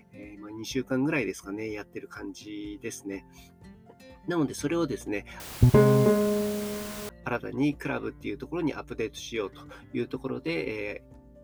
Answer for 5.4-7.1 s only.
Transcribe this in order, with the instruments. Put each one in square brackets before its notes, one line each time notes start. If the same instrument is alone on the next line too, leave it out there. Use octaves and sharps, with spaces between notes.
[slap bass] B2
[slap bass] C3 [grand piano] G#3
[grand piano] G#3